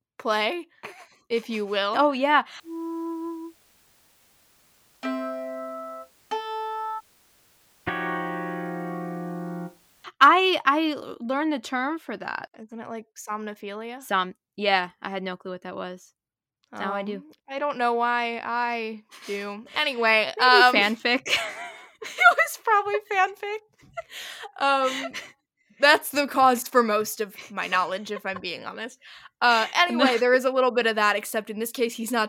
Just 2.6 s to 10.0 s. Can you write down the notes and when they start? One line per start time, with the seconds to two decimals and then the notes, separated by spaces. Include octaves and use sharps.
2.65 E4
5.03 C4 E5
6.31 A4
7.87 F3 D#4 F#4 G4 C#5